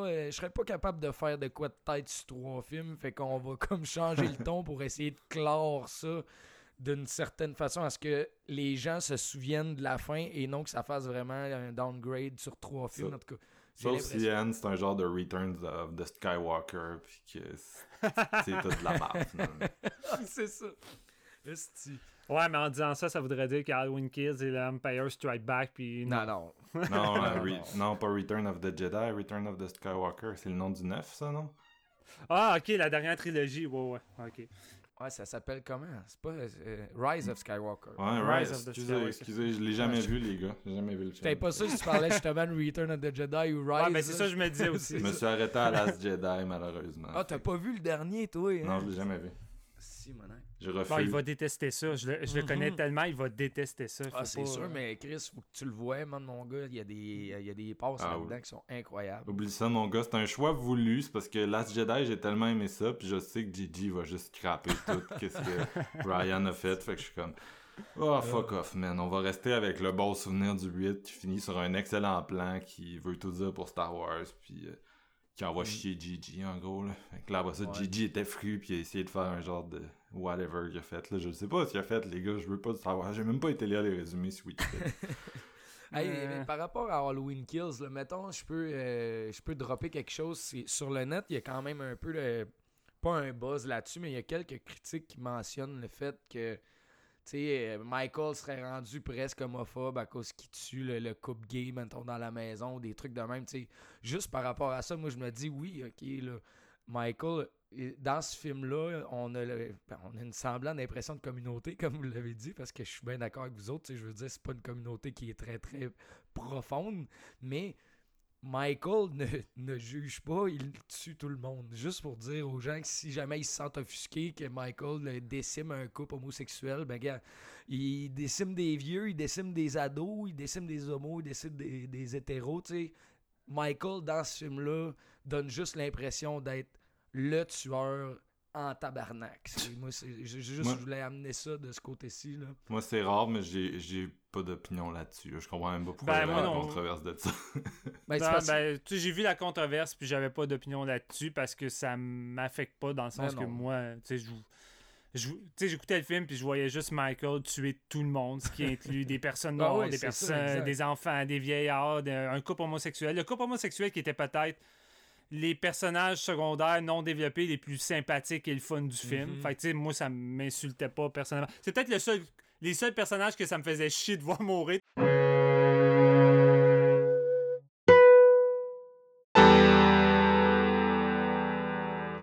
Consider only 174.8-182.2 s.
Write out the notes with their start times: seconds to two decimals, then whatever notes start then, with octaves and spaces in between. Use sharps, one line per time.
175.00 C#3 B4
177.88 B4
179.35 E2 G3 A4 B4 A5